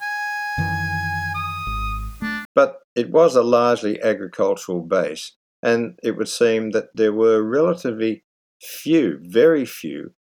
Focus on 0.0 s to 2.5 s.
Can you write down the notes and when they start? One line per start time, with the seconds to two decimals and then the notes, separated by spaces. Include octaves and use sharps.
0.02 G#5
0.58 F#2 D#3 E3
1.34 D#6
1.67 G#1
2.22 A3 D4